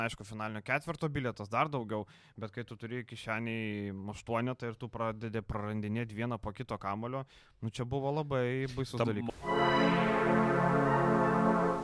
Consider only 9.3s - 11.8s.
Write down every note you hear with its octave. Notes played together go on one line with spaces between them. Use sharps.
C#3 F3 A3 B5
A#5
A5